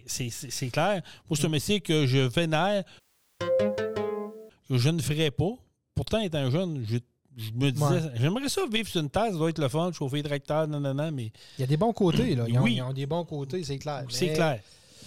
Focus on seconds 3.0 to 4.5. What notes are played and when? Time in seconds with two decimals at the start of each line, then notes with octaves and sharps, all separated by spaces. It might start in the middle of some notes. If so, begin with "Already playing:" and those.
3.41 F3
3.59 G#3
3.78 A3
3.96 G#3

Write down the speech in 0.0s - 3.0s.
C'est clair. Pour ce métier que je vénère,